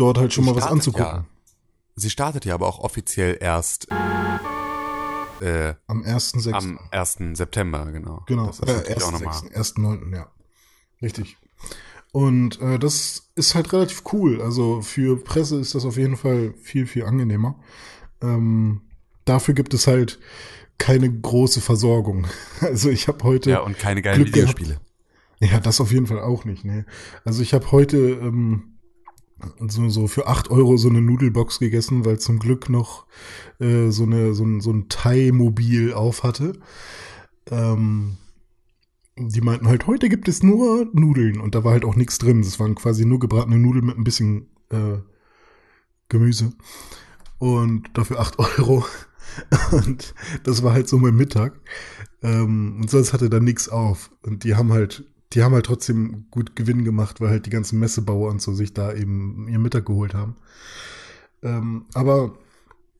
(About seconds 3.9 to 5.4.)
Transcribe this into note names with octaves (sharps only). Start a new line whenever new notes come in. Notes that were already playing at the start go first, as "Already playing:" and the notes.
F#2 G#3 A3 F4 G#4
D4 A4 C#5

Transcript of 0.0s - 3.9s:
dort halt schon Sie mal was startet anzugucken. Ja. Sie startet ja aber auch offiziell erst